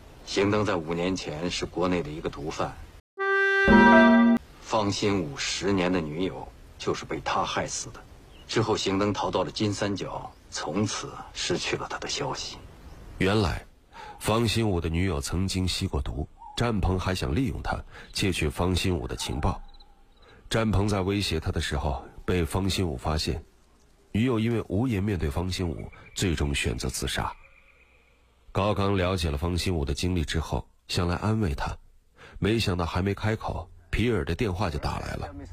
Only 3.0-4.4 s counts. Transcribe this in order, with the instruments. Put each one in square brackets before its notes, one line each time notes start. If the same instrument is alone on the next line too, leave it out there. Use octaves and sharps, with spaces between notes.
[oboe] G4
[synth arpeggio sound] G#3 [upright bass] A#3 [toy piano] F4 A#4 C#5
[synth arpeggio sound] E5